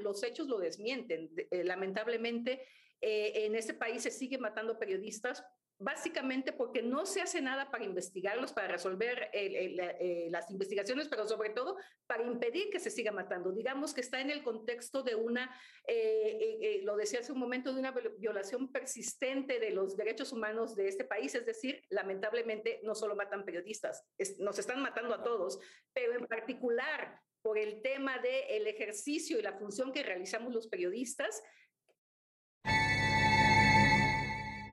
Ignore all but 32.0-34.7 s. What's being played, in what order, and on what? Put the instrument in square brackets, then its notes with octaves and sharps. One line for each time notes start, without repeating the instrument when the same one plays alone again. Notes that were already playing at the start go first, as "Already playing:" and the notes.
[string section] G#1 C#2 A5 B6 C#7